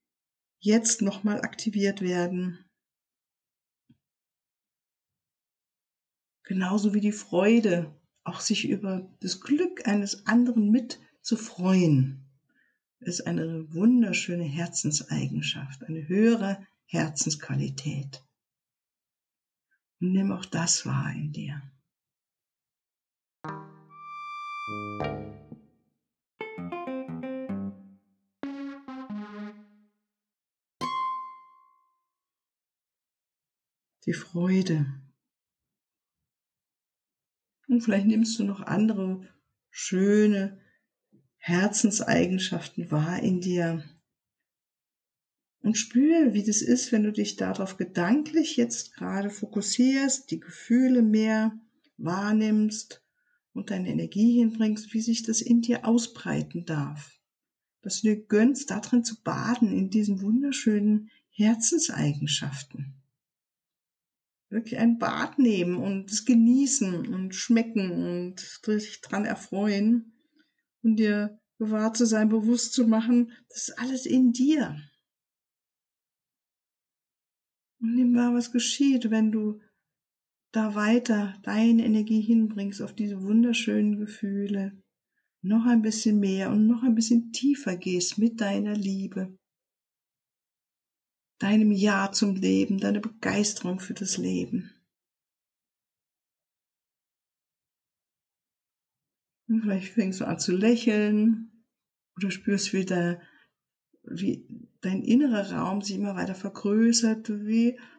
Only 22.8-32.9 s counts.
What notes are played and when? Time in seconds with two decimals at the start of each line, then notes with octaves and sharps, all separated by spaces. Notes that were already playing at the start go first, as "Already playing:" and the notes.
23.44 D#3 G3
23.91 D6
24.68 G#2
25.00 D2 C4 A#4
26.41 A4
26.58 F2
26.72 F4
26.87 C4
27.08 E2
27.23 C4
27.49 G2
28.43 C#4
28.88 C4
29.10 G#3
30.81 C6 C#6